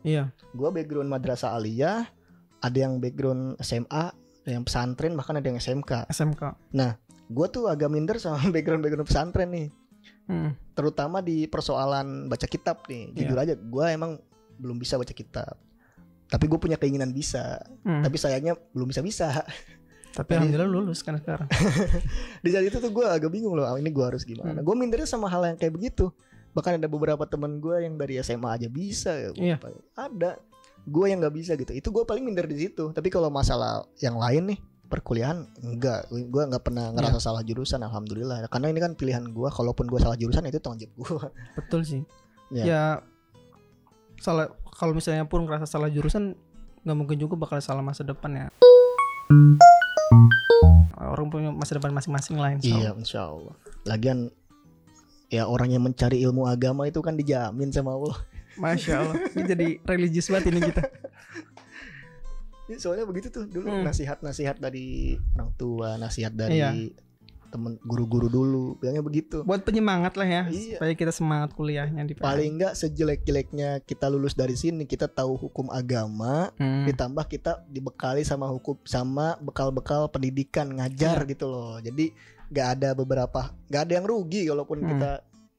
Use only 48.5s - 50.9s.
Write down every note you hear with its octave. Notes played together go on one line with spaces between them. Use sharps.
B4
C#6
D3
F5
F#6
D#5
A#2
G6
A#4
E2